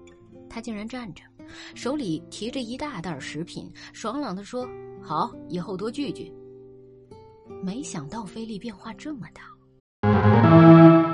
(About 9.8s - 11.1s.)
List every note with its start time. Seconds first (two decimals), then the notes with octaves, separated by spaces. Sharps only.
10.03 G#2
10.13 G2
10.23 G#2
10.33 A#2
10.43 E3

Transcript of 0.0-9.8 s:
他竟然站着，手里提着一大袋食品，爽朗地说：“好，以后多聚聚。”没想到菲利变化这么大，